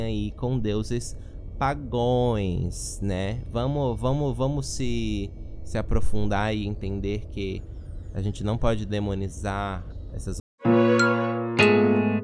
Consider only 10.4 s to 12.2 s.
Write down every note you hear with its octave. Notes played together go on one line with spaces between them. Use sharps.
A#2 B4 C#5
F6
G#2 G#3 A3 B3 G#4 E7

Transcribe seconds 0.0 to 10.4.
aí com deuses pagões, né? Vamos, vamos, vamos se, se aprofundar e entender que a gente não pode demonizar essas